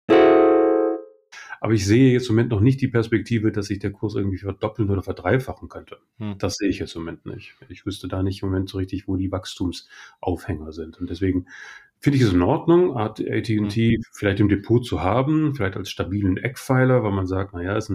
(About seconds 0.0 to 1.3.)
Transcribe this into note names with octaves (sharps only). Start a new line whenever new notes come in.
E4 F#4 G#4 A4 C5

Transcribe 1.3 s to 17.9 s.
Aber ich sehe jetzt im Moment noch nicht die Perspektive, dass sich der Kurs irgendwie verdoppeln oder verdreifachen könnte. Hm. Das sehe ich jetzt im Moment nicht. Ich wüsste da nicht im Moment so richtig, wo die Wachstumsaufhänger sind. Und deswegen Finde ich es in Ordnung, AT&T mhm. vielleicht im Depot zu haben, vielleicht als stabilen Eckpfeiler, weil man sagt, naja, ist ein